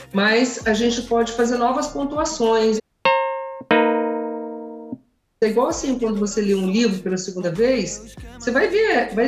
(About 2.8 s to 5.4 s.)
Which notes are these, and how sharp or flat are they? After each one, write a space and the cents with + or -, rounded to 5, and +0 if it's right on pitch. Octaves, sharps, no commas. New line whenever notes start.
C5 +40 A#5 -20
A#3 -20 D#4 +0 B4 +0